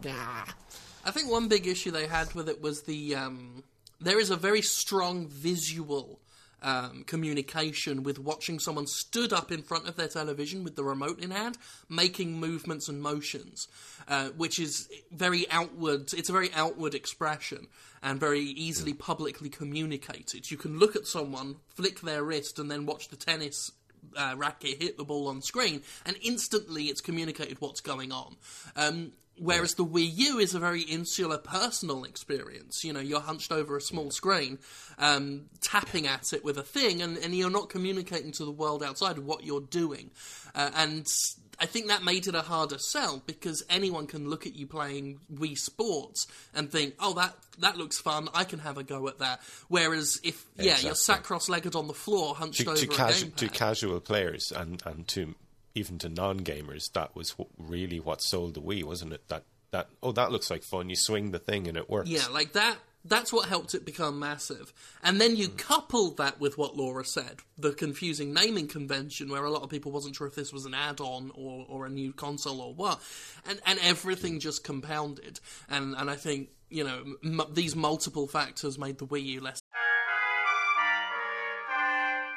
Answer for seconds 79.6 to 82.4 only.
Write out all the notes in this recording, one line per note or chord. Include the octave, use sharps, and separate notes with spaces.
A#4 D5 F5 F#5 G#5
F4 G#4 B4 F5 F#5 B5
D6
G3 D#4 D5 F5 A#5 B5
G#3 A#4 C#5 D5
D4 C5 G5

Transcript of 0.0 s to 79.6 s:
Nah. I think one big issue they had with it was the um, there is a very strong visual um, communication with watching someone stood up in front of their television with the remote in hand, making movements and motions, uh, which is very outward. It's a very outward expression and very easily publicly communicated. You can look at someone, flick their wrist, and then watch the tennis uh, racket hit the ball on screen, and instantly it's communicated what's going on. Um, whereas the Wii U is a very insular, personal experience. You know, you're hunched over a small screen, um, tapping at it with a thing, and, and you're not communicating to the world outside what you're doing. Uh, and I think that made it a harder sell because anyone can look at you playing Wii Sports and think, "Oh, that that looks fun. I can have a go at that." Whereas if yeah, you're Exactly. sat cross-legged on the floor, hunched to, over to, a casu- to casual players and, and to even to non gamers, that was wh- really what sold the Wii, wasn't it? That that oh, that looks like fun. You swing the thing and it works. Yeah, like that. That's what helped it become massive. And then you hmm. coupled that with what Laura said, the confusing naming convention, where a lot of people wasn't sure if this was an add-on or, or a new console or what, and and everything hmm. just compounded. And and I think you know m- these multiple factors made the Wii U less